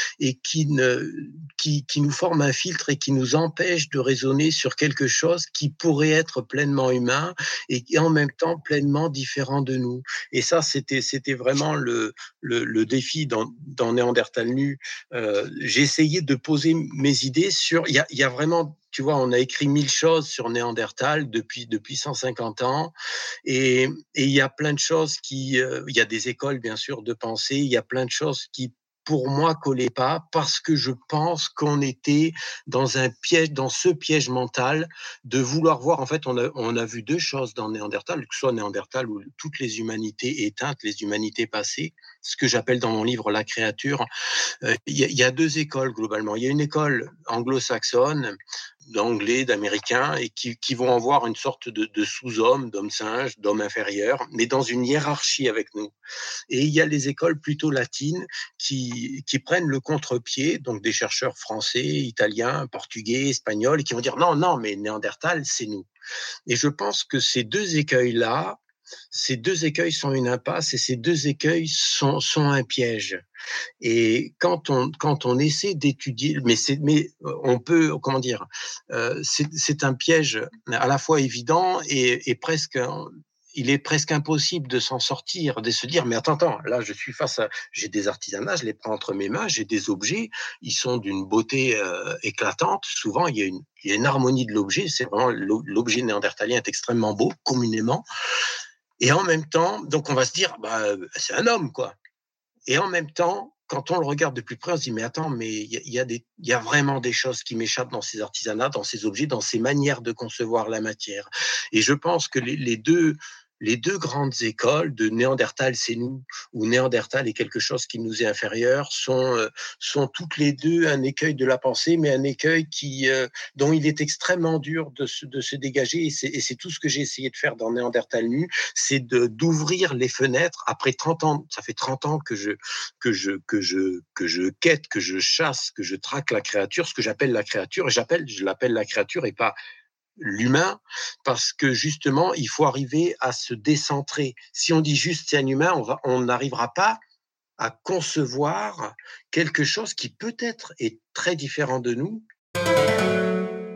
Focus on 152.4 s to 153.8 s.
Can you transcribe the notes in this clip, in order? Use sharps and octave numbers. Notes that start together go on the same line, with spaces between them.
F3
E4
D3
A3
F#3